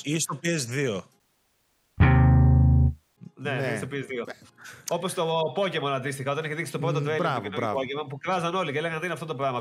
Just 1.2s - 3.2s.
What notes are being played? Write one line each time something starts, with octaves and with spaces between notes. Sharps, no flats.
D#2 C3